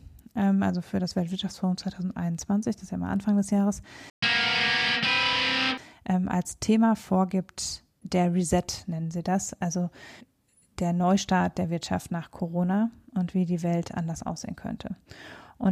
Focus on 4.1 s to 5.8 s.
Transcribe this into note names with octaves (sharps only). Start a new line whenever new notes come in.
A#3 B3
C4 B4